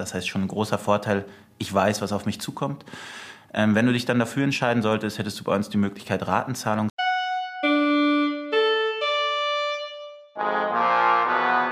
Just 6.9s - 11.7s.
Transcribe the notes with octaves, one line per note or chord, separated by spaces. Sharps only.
F#5
D4
A4
D5
G#1 F2 G#3
A#2 F3
E2 B2 F3 B3